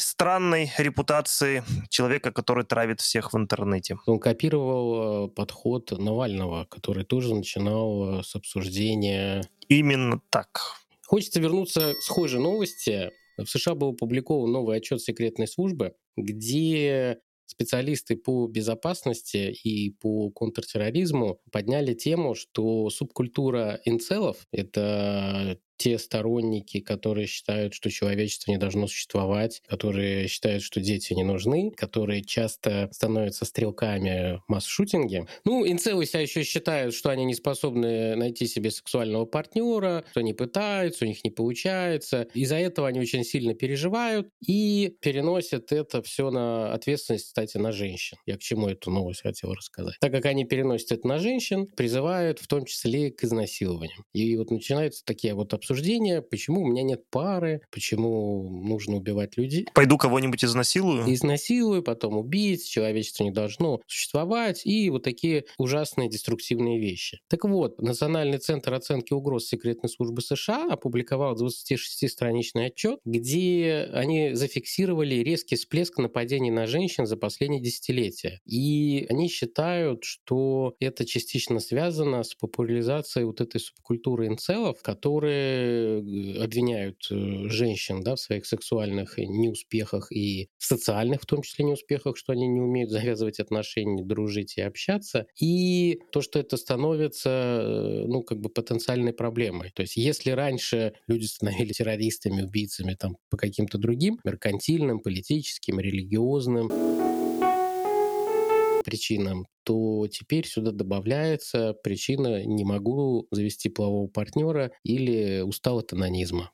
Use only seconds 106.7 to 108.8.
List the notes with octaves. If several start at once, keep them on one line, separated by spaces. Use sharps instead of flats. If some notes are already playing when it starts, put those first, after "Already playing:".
Already playing: B3 D4 E4 G#4 A4
F#4
F#4
G#4
A4
A4